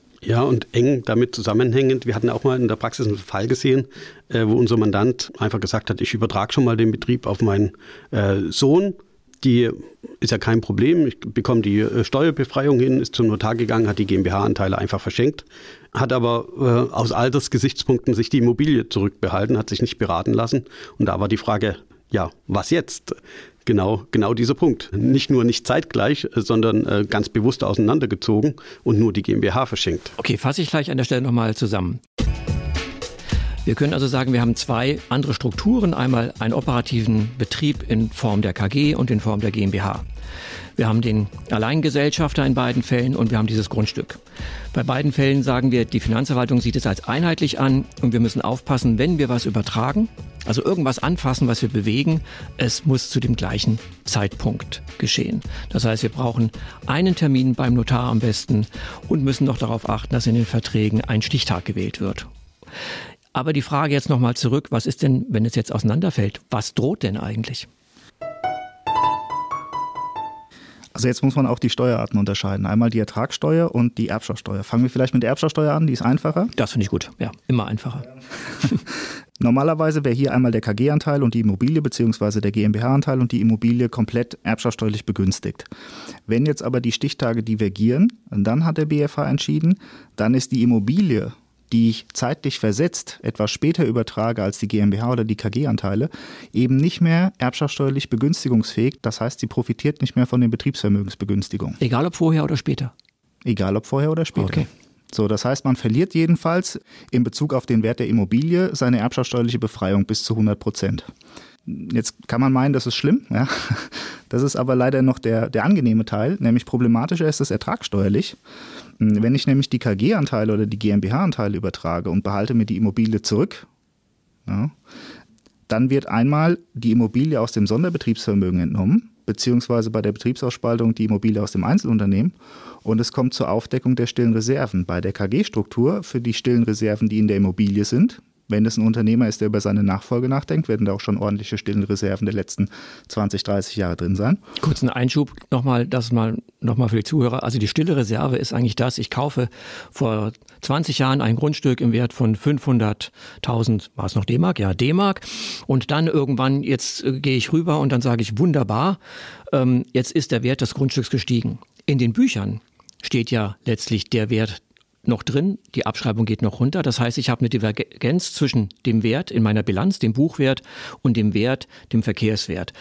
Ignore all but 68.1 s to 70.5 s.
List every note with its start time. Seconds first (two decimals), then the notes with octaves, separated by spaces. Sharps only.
68.21 E5
68.44 F#5
68.87 A5
68.95 B5
69.03 A5
69.30 B5
69.51 C#6
69.73 B5
69.95 B5
70.16 A5